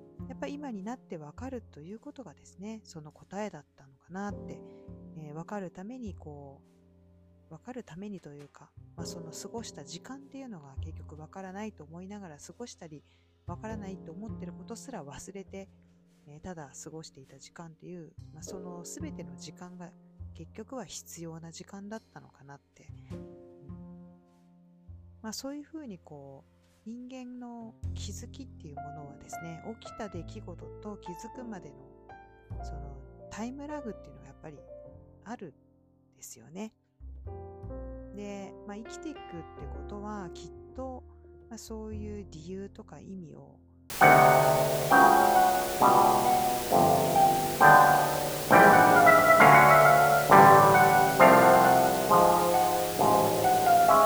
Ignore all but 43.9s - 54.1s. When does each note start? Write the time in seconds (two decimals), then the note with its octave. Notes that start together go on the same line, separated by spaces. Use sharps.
44.01 D2 C3 D#3 F#5
44.91 C#2 C#3 F#3 G5
45.36 F#5
45.80 C#2 B2 G3
46.26 F#5
46.71 G1 F2 C3
47.15 G5
47.60 D#2 D3 F#3 B3 D4 G5
48.51 A#1 G#2 E3 G3 G5
48.73 F#5
48.96 F5
49.06 E5
49.28 E5
49.40 D2 D3 F#3 A#3 C#4 F5
49.54 F#5
49.70 E5
49.85 F5
50.30 A1 G2 D3 G3
50.74 F#5
51.19 C2 C3 F3 A3 C4 F5
51.42 F#5
51.65 F#5
52.09 G#2 F3 G#3
52.54 F#5
52.99 A1 G#2 F3
53.44 F#5
53.66 F5
53.88 G#3 C#4 E5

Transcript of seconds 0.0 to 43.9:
やっぱ今になって分かるということがですねその答えだったのかなって、えー、分かるためにこう分かるためにというか、まあ、その過ごした時間っていうのが結局分からないと思いながら過ごしたり分からないと思ってることすら忘れて、えー、ただ過ごしていた時間っていう、まあ、その全ての時間が結局は必要な時間だったのかなって、まあそういうふうにこう人間の気づきっていうものはですね起きた出来事と気づくまでのそのタイムラグっていうのがやっぱりあるんですよね。で、まあ、生きていくってことはきっと、まあ、そういう理由とか意味を